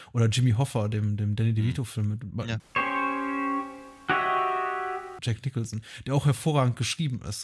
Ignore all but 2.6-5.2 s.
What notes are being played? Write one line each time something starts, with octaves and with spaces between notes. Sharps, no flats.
C#4 G4 C5 C#5
F#4 G4 C#5 D#5 E5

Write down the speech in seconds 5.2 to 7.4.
Jack Nicholson, der auch hervorragend geschrieben ist.